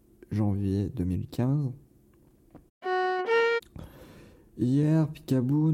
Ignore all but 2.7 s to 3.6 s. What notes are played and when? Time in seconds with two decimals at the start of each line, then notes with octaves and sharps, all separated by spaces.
2.84 F#4
3.27 A#4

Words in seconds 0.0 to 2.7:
janvier 2015.